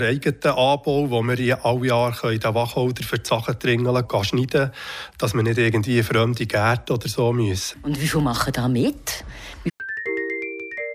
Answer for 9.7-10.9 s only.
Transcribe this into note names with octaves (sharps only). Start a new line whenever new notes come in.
G6
A6
A#6
E4 G4 A#4 C7
A#6
C7
D7
D7
A#6
A#4 D5 C7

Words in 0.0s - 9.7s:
einen eigenen Anbau, wo wir alle Jahre den Wacholder für die Sachen dringeln, schneiden dass wir nicht irgendwie fremde Gärten oder so müssen. Und wie viele machen da mit? Wie